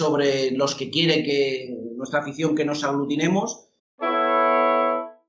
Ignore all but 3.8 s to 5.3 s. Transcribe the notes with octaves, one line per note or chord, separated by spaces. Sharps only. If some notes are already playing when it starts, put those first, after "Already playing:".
B3 E4 A4 C#5